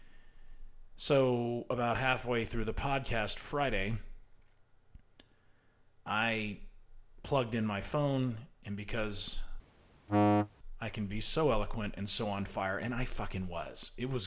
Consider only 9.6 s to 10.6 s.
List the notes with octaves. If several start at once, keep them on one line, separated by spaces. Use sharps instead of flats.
G#2